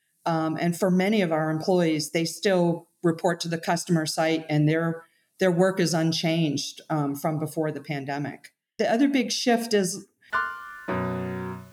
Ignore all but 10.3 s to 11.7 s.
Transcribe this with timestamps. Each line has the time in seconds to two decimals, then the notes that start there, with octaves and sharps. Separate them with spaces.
10.33 C6 D6 F6 F#6 A6
10.88 F#2 B2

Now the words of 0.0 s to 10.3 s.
Um, and for many of our employees, they still report to the customer site and their their work is unchanged um, from before the pandemic. The other big shift is